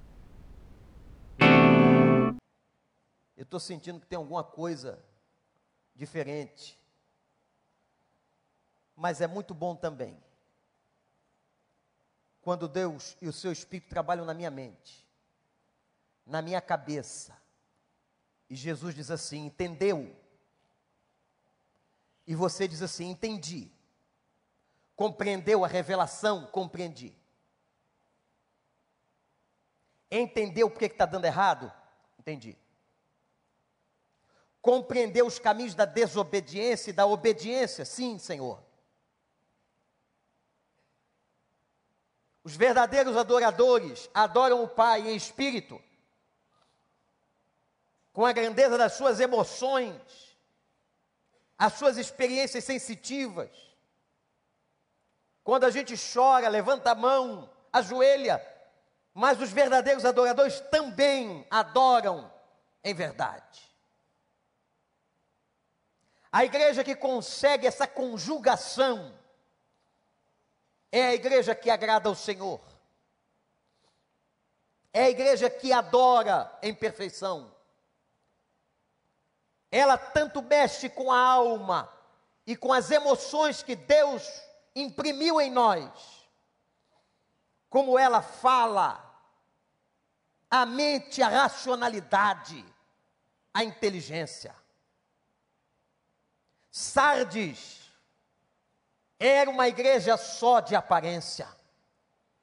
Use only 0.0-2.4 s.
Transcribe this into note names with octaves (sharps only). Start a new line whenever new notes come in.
C3 E3 A3 B3 C4 D4 F#4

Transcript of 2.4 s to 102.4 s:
Eu estou sentindo que tem alguma coisa diferente. Mas é muito bom também. Quando Deus e o seu Espírito trabalham na minha mente, na minha cabeça. E Jesus diz assim: entendeu? E você diz assim: entendi. Compreendeu a revelação? Compreendi. Entendeu por que está dando errado? Entendi. Compreendeu os caminhos da desobediência e da obediência? Sim, Senhor. Os verdadeiros adoradores adoram o Pai em espírito, com a grandeza das suas emoções, as suas experiências sensitivas quando a gente chora, levanta a mão, ajoelha, mas os verdadeiros adoradores também adoram em verdade. A igreja que consegue essa conjugação é a igreja que agrada ao Senhor. É a igreja que adora em perfeição. Ela tanto mexe com a alma e com as emoções que Deus imprimiu em nós, como ela fala, a mente, a racionalidade, a inteligência. Sardes era uma igreja só de aparência.